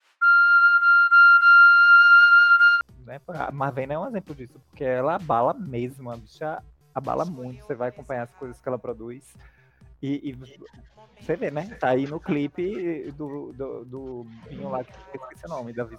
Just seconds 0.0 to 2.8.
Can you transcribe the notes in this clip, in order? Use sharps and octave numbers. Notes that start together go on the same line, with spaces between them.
F6
F6
F6
F6
F6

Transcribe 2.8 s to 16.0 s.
né? A Marvena é um exemplo disso, porque ela abala mesmo, a bicha abala muito, você vai acompanhar as coisas que ela produz. E, e você vê, né? Tá aí no clipe do, do, do Binho lá, que eu esqueci o nome, Davi